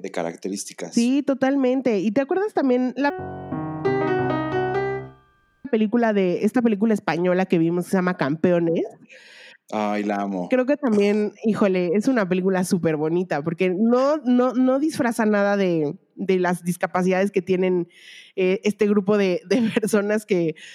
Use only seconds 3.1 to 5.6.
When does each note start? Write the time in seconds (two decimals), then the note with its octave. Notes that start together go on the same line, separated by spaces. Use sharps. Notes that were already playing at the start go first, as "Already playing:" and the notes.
Already playing: F#4
3.18 F#1
3.52 D#3
3.85 C3 G4
4.01 D#4
4.07 F#4
4.18 C2
4.30 D#4
4.52 C2 F#4
4.74 G4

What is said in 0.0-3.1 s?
de, características. Sí, totalmente. ¿Y te acuerdas también la